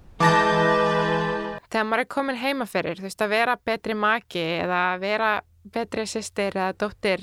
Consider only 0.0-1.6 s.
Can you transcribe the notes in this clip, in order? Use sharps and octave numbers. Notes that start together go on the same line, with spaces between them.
E3 G#3 B4 A5 D6 G6 A#6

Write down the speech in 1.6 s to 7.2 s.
þegar maður er komin heima fyrir, þú veist, að vera betri maki eða að vera betri sýstir eða dóttir